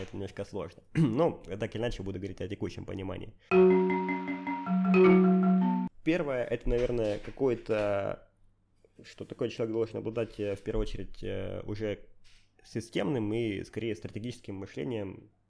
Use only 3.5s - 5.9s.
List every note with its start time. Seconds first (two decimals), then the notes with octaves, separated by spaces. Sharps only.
3.51 F#3 F#4
3.70 C#4
3.90 C#4
4.09 C#4
4.28 C#4
4.47 C#4
4.66 F#3
4.85 F#3
4.94 F#4
5.04 F#3 E4
5.24 F#3
5.43 F#3
5.61 B3